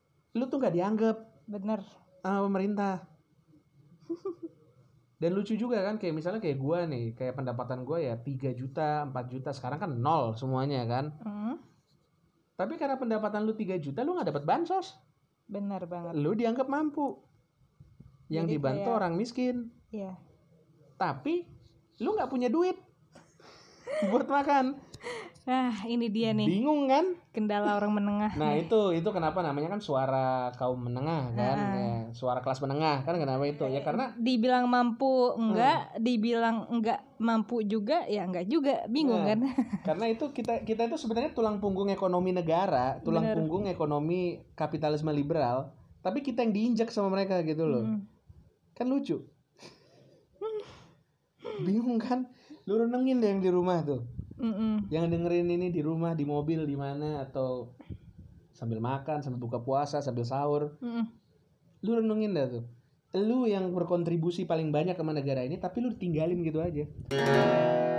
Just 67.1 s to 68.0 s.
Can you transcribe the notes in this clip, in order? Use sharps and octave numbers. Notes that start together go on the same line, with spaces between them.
C#3
A#3
C#3
B2
E3